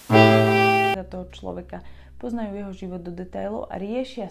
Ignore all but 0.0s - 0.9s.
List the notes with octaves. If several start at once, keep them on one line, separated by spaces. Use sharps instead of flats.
A2 G4
G4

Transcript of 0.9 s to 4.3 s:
za toho človeka, poznajú jeho život do detailov a riešia